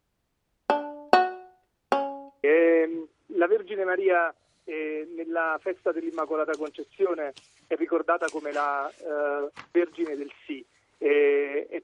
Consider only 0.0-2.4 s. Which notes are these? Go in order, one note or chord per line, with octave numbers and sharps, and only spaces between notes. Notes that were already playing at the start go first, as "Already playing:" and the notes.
D4
F#4
C#4